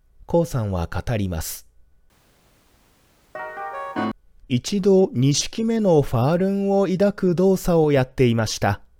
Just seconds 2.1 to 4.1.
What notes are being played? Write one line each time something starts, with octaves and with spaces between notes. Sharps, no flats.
F#4 A#4 D#5
G4
C#5
A2 C4 D4 D#4 F4 F#5 C#6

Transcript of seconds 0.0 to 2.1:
コウさんは語ります。